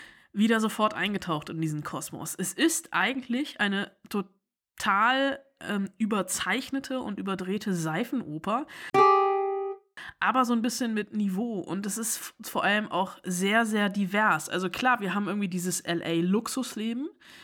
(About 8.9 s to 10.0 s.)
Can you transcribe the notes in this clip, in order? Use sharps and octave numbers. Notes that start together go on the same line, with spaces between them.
G4 G#4